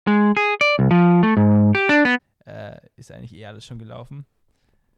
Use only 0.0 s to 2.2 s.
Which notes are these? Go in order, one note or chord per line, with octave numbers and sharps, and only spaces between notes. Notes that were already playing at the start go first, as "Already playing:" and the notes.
G#3
G#4
D5
C2
F3
A3
G#2
G4
D4
B3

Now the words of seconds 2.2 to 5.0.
äh, ist eigentlich eher alles schon gelaufen.